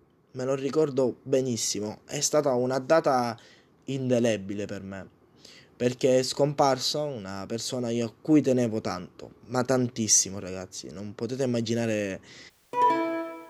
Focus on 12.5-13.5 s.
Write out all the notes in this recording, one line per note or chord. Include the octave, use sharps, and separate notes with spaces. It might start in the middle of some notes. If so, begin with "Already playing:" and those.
B4
A4
E4